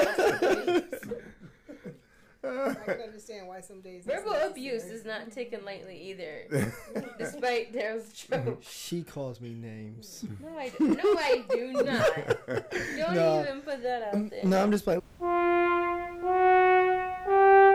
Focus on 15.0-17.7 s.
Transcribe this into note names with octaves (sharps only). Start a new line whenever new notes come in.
F4
F#4
G4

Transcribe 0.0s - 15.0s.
so I can understand why some days- I can understand why some days. it's Verbal abuse is not taken lightly either, despite Darrell's joke. She calls me names. No, I do, no, I do not. Don't No. even put that out there. No, I'm just playing.